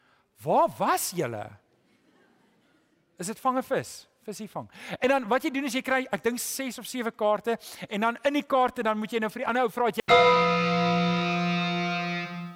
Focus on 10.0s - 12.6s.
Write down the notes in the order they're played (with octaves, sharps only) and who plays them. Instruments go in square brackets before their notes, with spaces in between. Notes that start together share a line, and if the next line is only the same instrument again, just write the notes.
[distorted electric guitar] F3 B5 [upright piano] B4 F5 C7 [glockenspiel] D#6 E6